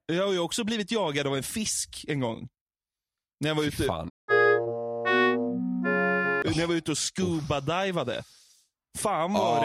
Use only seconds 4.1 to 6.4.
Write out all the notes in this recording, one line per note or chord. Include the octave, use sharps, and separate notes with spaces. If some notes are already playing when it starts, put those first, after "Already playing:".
A#2 G#4
A#2
B3 F#4
F#3
C#3 F4
C#3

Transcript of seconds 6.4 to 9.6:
när jag var ute och scuba-divade. Fan vad Ah.